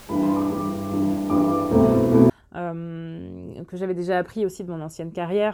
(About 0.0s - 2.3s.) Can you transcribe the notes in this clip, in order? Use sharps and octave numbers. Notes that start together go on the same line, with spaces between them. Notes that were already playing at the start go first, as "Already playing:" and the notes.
G2 E3 G3 D4 B5
C6
D6
G2 E3 G3 D4
G2 E3 G3 D4
G2 E3 G3 D4 D6
C2 B2 A3 C4 E4
B2 A3 C4 E4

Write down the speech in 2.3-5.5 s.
que j'avais déjà appris aussi de mon ancienne carrière.